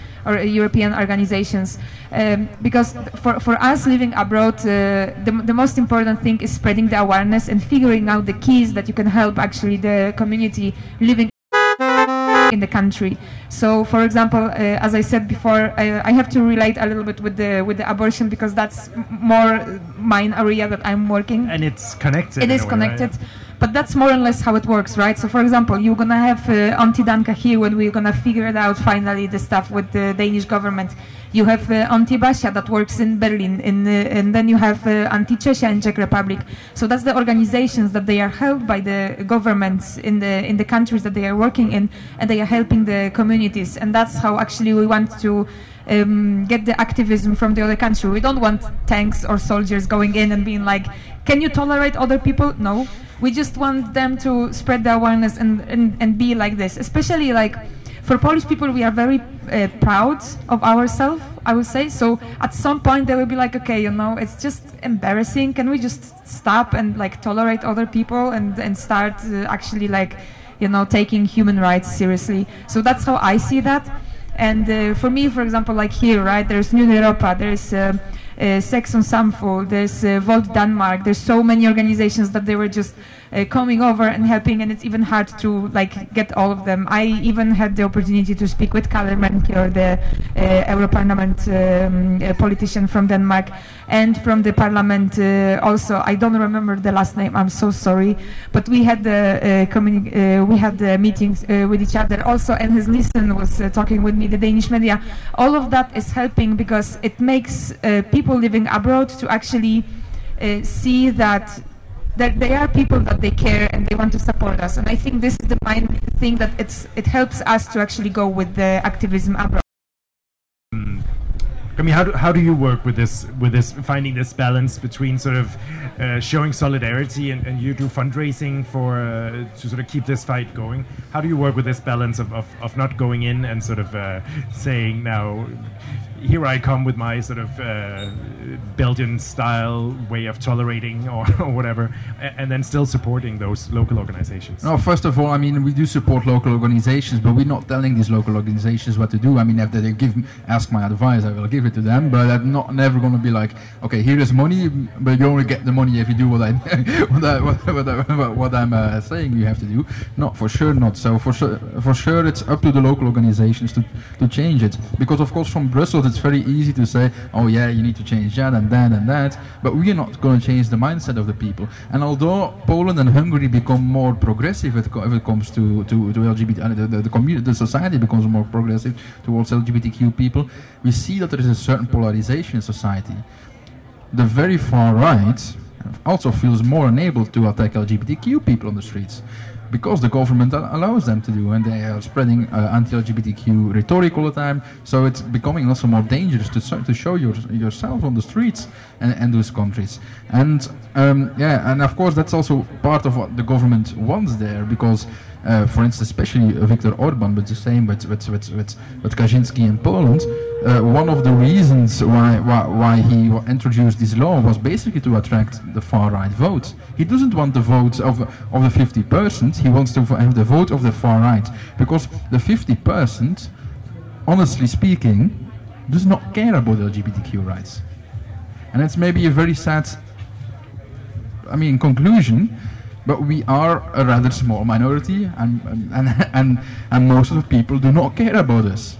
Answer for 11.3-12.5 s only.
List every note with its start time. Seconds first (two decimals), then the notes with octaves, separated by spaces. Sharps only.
11.53 G#4 B4
11.80 C4 C5
11.88 B4
11.96 A4 C5
12.07 C4
12.27 A4
12.33 G#4 B4